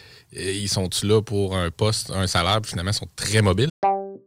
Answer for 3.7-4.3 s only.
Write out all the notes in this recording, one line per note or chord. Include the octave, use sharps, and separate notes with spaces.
G3